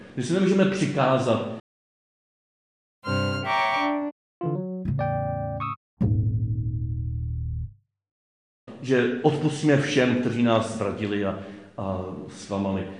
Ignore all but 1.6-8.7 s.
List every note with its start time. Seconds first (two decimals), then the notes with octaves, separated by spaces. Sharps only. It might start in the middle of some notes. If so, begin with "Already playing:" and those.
3.03 G2 C3 C5 F6
3.44 C#5 E5 G5 A#5 C#6 D6
3.77 D4
4.41 D3 E3 F4
4.55 F#3
4.85 A2 C#3
4.98 E2 D5 G5
5.60 C#6 D#6 E6
6.01 D#1 G#1